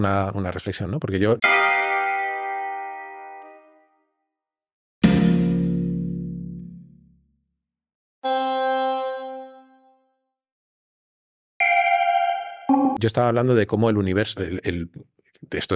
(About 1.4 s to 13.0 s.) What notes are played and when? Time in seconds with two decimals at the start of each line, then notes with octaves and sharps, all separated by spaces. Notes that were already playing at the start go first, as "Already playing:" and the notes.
1.44 D#4 G4 B4 D#5 F5
5.03 C#2 F3 A#3
8.25 C4
11.60 F5 G5
12.69 C4 C#4